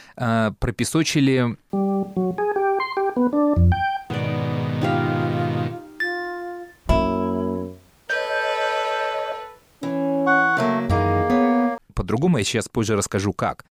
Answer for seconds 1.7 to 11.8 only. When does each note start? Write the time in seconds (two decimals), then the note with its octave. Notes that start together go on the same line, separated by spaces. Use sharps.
1.73 G3
2.17 F#3
2.38 G#4
2.56 G4
2.80 C6
2.97 G4
3.16 B3
3.33 D4
3.57 F2
3.72 G5
4.10 G#2 B2 D#3 B3 D5
4.81 D#4 F4 G4 F5
6.00 F4 A6
6.89 F#2 A#3 E4
8.10 A4 B4 C#5 D#5 G6
9.83 E3 C#4
10.27 F#5 C#6
10.57 C#3 F#3 A3 A#3
10.89 F#2 D#3 E3 A#3 D#4 G#4
11.30 B3 C#5